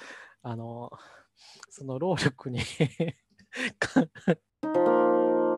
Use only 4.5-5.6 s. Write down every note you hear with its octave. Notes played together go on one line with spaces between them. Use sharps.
D#4
F3
A#3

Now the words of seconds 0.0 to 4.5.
あの、その労力に感